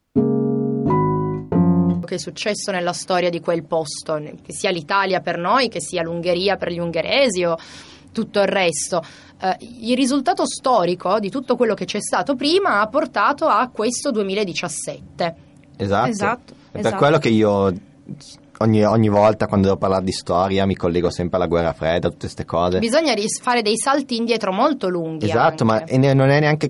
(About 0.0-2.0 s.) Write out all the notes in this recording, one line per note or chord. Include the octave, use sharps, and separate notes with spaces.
C#3 G#3 A#3
G#1 F#4 B5
F#2 F3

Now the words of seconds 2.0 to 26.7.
che è successo nella storia di quel posto, che sia l'Italia per noi, che sia l'Ungheria per gli ungheresi o tutto il resto. Eh, il risultato storico di tutto quello che c'è stato prima ha portato a questo 2017. Esatto. Esatto, È per esatto. quello che io ogni, ogni volta quando devo parlare di storia mi collego sempre alla guerra fredda, tutte queste cose. Bisogna fare dei salti indietro molto lunghi. Esatto, ma anche. e ne- non è neanche